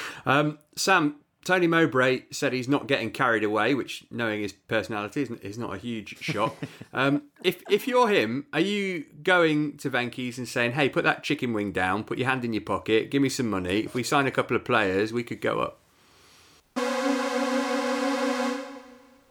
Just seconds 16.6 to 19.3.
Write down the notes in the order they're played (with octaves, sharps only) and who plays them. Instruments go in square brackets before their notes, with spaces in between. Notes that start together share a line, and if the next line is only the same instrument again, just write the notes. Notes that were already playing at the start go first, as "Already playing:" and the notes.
[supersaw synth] B3 C#4 C5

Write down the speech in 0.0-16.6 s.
Um, Sam, Tony Mowbray said he's not getting carried away, which, knowing his personality, is not a huge shock. um, if if you're him, are you going to Venky's and saying, "Hey, put that chicken wing down, put your hand in your pocket, give me some money. If we sign a couple of players, we could go up."